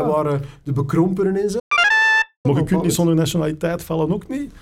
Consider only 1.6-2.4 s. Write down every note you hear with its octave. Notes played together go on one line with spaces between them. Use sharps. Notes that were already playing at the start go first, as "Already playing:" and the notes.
D6
F5
G#5
A5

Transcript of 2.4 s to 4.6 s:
Maar je kunt niet zonder nationaliteit vallen ook niet.